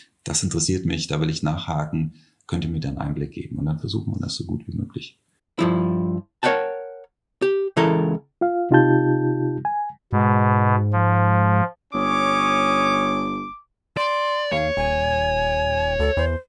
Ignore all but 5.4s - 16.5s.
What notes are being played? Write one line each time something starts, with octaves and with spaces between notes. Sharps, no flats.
G2 F3 E4
A#4 C#5 E5 F#5 G5 A5
G4
C#2 C#3 E3 E4 A4 A#4
F4 F5
C3 D#4 F4 G4 A5 G6
G#5
G#2 B2
F3
G1 C#4 C#5 D6 D#6
D5 C6
D#2 C#5 F5
D#1 G#5
D2 A4
E2 C5